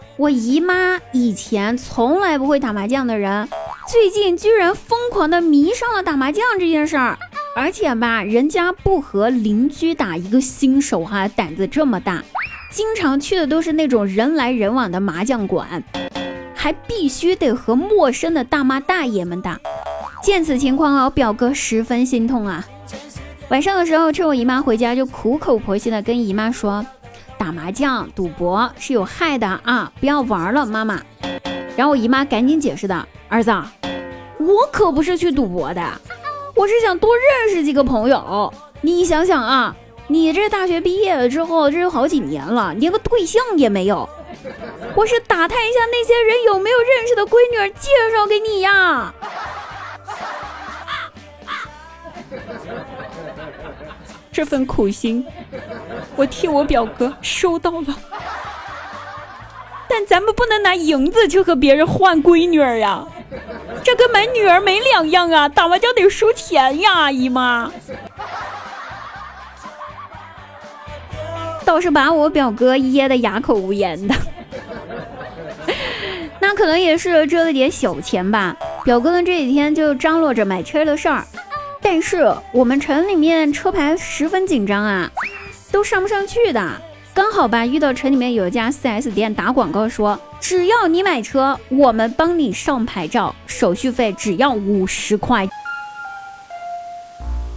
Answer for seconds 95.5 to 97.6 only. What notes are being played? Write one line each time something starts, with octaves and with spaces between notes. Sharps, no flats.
G#5
F6
G5
F5
A#1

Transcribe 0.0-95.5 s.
我姨妈以前从来不会打麻将的人，最近居然疯狂的迷上了打麻将这件事儿，而且吧，人家不和邻居打，一个新手哈，胆子这么大，经常去的都是那种人来人往的麻将馆，还必须得和陌生的大妈大爷们打。见此情况啊，表哥十分心痛啊。晚上的时候，趁我姨妈回家，就苦口婆心的跟姨妈说。打麻将、赌博是有害的啊！不要玩了，妈妈。然后我姨妈赶紧解释道：“儿子，我可不是去赌博的，我是想多认识几个朋友。你想想啊，你这大学毕业了之后，这有好几年了，连个对象也没有。我是打探一下那些人有没有认识的闺女介绍给你呀。”这份苦心。我替我表哥收到了，但咱们不能拿银子去和别人换闺女儿呀，这跟买女儿没两样啊！打麻将得输钱呀，姨妈。倒是把我表哥噎得哑口无言的，那可能也是挣了点小钱吧。表哥呢这几天就张罗着买车的事儿，但是我们城里面车牌十分紧张啊。都上不上去的，刚好吧，遇到城里面有一家 4S 店打广告说，只要你买车，我们帮你上牌照，手续费只要五十块。